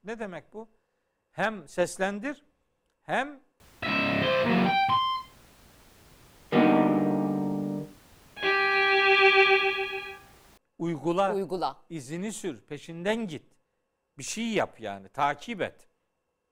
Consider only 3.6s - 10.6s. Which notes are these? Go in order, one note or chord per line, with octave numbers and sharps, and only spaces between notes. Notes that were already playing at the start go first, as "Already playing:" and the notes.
C#2 E5
E4 C5
A#2 F#3
G5
C6
D3 G3 A#3 B3 D#4 F#4
G4 G#5